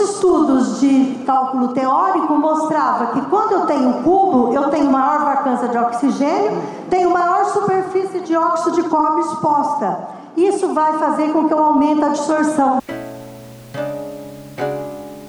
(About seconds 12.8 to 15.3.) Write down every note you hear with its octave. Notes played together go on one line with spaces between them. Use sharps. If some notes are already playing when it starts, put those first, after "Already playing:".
B2 A3 C#4 E4
C#3 G#3 D4
C#3 G#3 D4 F#4 F#5